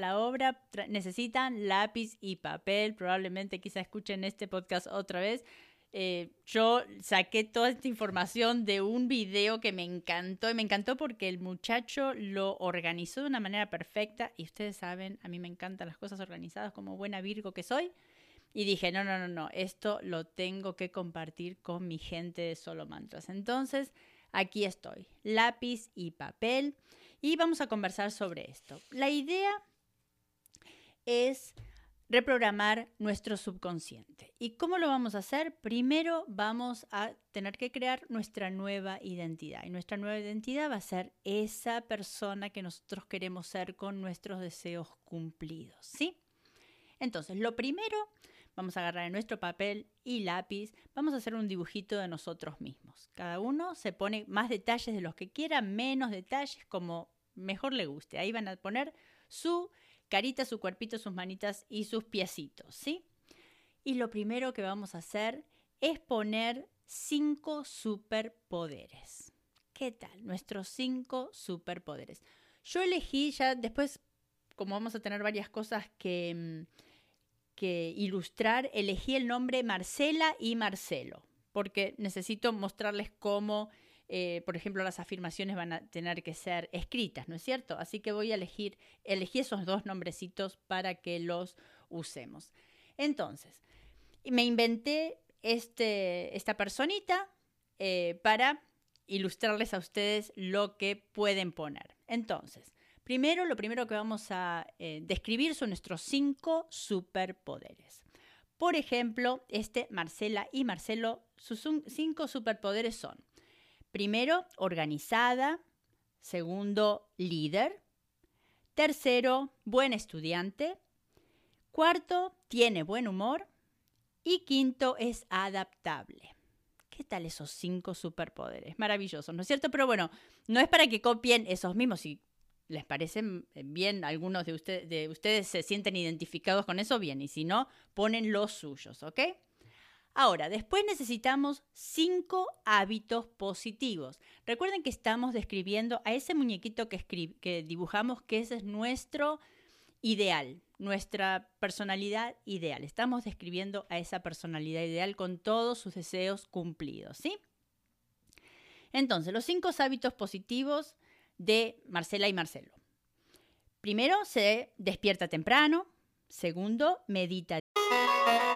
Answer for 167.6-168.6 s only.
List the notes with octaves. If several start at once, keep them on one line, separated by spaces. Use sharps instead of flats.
G#4
B3
C#5
A#3
B3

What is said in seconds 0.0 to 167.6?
la obra, necesitan lápiz y papel, probablemente quizá escuchen este podcast otra vez. Eh, yo saqué toda esta información de un video que me encantó y me encantó porque el muchacho lo organizó de una manera perfecta y ustedes saben, a mí me encantan las cosas organizadas como buena Virgo que soy. Y dije, no, no, no, no, esto lo tengo que compartir con mi gente de Solo Mantras. Entonces, aquí estoy, lápiz y papel, y vamos a conversar sobre esto. La idea es reprogramar nuestro subconsciente. ¿Y cómo lo vamos a hacer? Primero vamos a tener que crear nuestra nueva identidad. Y nuestra nueva identidad va a ser esa persona que nosotros queremos ser con nuestros deseos cumplidos. ¿Sí? Entonces, lo primero, vamos a agarrar nuestro papel y lápiz, vamos a hacer un dibujito de nosotros mismos. Cada uno se pone más detalles de los que quiera, menos detalles como mejor le guste. Ahí van a poner su carita, su cuerpito, sus manitas y sus piecitos, ¿sí? Y lo primero que vamos a hacer es poner cinco superpoderes. ¿Qué tal? Nuestros cinco superpoderes. Yo elegí ya después, como vamos a tener varias cosas que mm, que ilustrar, elegí el nombre Marcela y Marcelo, porque necesito mostrarles cómo, eh, por ejemplo, las afirmaciones van a tener que ser escritas, ¿no es cierto? Así que voy a elegir, elegí esos dos nombrecitos para que los usemos. Entonces, me inventé este, esta personita eh, para ilustrarles a ustedes lo que pueden poner. Entonces, Primero, lo primero que vamos a eh, describir son nuestros cinco superpoderes. Por ejemplo, este Marcela y Marcelo, sus cinco superpoderes son, primero, organizada, segundo, líder, tercero, buen estudiante, cuarto, tiene buen humor y quinto, es adaptable. ¿Qué tal esos cinco superpoderes? Maravillosos, ¿no es cierto? Pero bueno, no es para que copien esos mismos. Si les parece bien, algunos de, de ustedes se sienten identificados con eso, bien, y si no, ponen los suyos, ¿ok? Ahora, después necesitamos cinco hábitos positivos. Recuerden que estamos describiendo a ese muñequito que, que dibujamos, que ese es nuestro ideal, nuestra personalidad ideal. Estamos describiendo a esa personalidad ideal con todos sus deseos cumplidos, ¿sí? Entonces, los cinco hábitos positivos de Marcela y Marcelo. Primero, se despierta temprano. Segundo, medita